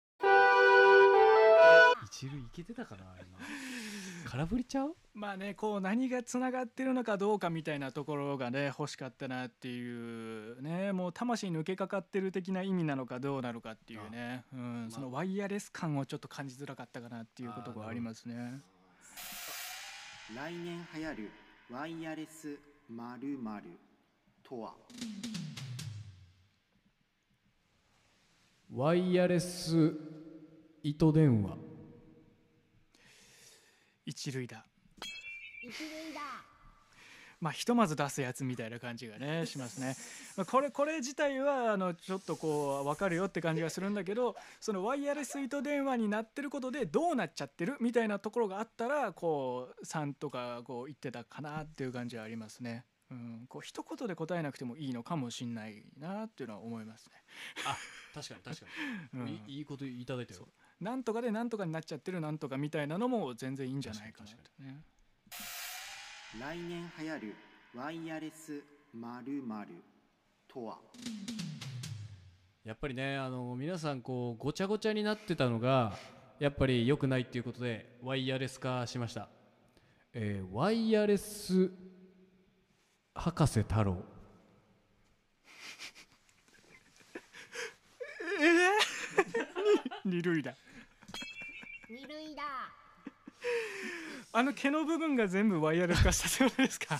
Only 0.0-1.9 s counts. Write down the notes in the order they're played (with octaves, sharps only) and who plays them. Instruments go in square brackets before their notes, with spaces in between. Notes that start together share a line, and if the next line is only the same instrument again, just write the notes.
[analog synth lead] G4 [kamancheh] B4
[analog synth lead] G4 [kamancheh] A4
[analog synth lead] E5
[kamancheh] B4 [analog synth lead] E5